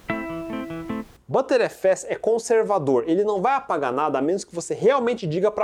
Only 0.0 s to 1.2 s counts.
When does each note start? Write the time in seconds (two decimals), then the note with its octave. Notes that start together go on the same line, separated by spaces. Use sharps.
0.10 A3 C4 E4 E5
0.30 E3
0.50 A3 C4
0.70 E3
0.89 A3 C4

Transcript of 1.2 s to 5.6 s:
ButterFS é conservador, ele não vai apagar nada a menos que você realmente diga para